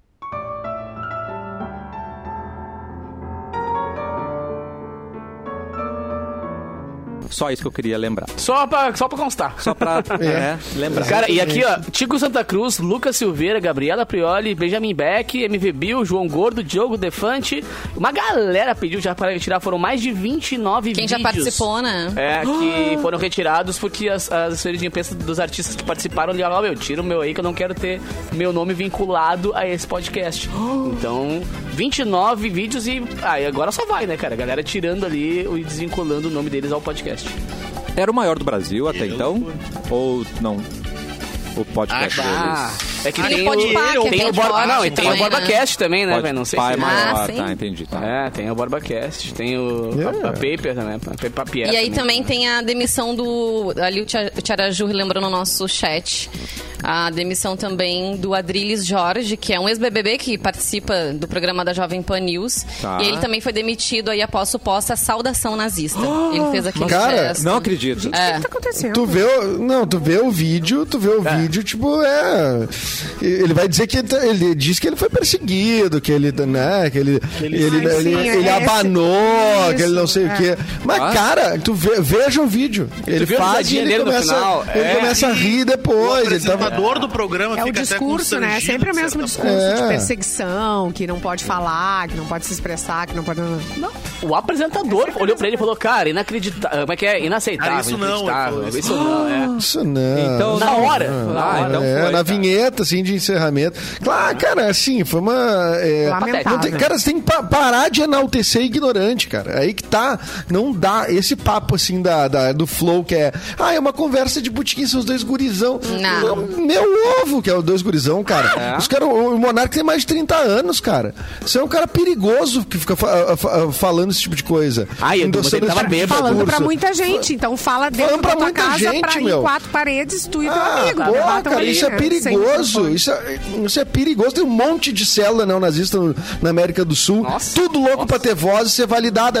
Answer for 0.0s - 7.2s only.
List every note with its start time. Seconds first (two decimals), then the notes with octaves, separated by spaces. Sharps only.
0.22 C#6
0.32 A1 D5 D6
0.64 A2 E5 E6
0.96 A1 E6
1.03 F6
1.11 E5 E6
1.28 G3 A5
1.60 D2 G5
1.93 E1 A5
2.25 E1 A5
2.57 E1
2.89 F2
3.22 F1
3.53 F2 A#4 A#5
3.67 A#5
3.75 C#5 C#6
3.86 A3
3.96 D5 D6
4.17 D3 D5 D6
4.49 A3
4.81 A3
5.14 A3
5.46 E2 C#5 C#6
5.73 E6
5.78 A#3 D5 D6
6.10 F1 D5 D6
6.43 E3 C#5 C#6
6.74 C#3
7.07 A#3